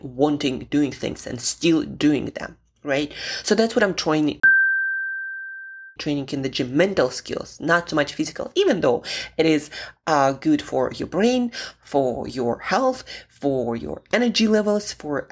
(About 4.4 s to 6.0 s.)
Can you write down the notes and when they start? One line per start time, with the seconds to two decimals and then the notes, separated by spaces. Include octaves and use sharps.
4.43 G6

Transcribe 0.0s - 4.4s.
wanting doing things and still doing them right? So that's what i'm training